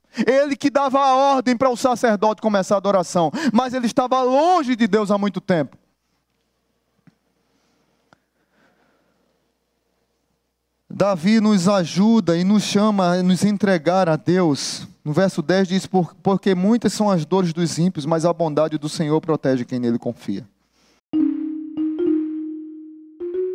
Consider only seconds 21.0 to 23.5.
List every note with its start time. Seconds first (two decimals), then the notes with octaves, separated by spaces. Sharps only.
21.13 D#4
21.20 C#4
21.77 D#4
21.99 F4
22.06 D#4
23.20 F4
23.34 F#4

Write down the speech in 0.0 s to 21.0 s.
Ele que dava a ordem para o sacerdote começar a adoração, mas ele estava longe de Deus há muito tempo. Davi nos ajuda e nos chama a nos entregar a Deus no verso 10 diz: Porque muitas são as dores dos ímpios, mas a bondade do Senhor protege quem nele confia.